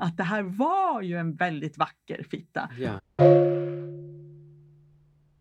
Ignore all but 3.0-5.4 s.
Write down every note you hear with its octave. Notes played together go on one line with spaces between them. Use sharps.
D3 F4 C5 C#5 D#5 F5